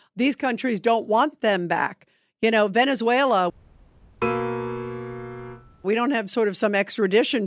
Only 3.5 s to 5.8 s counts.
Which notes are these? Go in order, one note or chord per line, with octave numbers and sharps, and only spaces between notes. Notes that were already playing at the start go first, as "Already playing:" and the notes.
B2 A#3 B5 E6 D#7